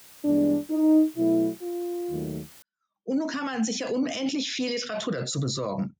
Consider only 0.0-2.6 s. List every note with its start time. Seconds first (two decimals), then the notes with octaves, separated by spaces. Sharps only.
0.25 G2 E3 G#3 B3 D4
0.71 D#4
1.16 B2 F#3 A3 E4
1.63 F4
2.09 D#2 D#3 F#3 A3